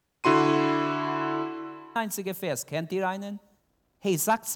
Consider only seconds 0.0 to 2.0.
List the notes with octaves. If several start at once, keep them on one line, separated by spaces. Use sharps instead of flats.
D3 E4 F#4 C6 D#7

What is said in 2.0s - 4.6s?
einzigen Vers. Kennt ihr einen? Hey, sagt's